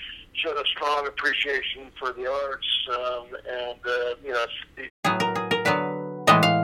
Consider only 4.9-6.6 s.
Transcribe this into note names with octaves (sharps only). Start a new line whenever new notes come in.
A2 F#3 B3 G#4
A#4
G#4
A#4
D3 F#3 B3 B4
A2 E3 G#3 B3 D#5
F5